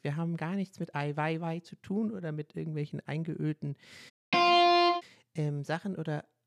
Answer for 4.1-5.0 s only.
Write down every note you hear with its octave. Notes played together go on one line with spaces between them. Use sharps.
F4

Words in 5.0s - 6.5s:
ähm, Sachen oder